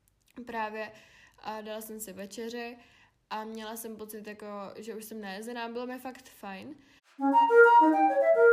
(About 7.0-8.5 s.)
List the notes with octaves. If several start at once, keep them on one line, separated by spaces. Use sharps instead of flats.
C#4
A#5
A#4
A#5
D#4
G5
C#5
E5
A#4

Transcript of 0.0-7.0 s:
právě a dala jsem si večeři a měla jsem pocit jako, že už jsem nejezená, bylo mi fakt fajn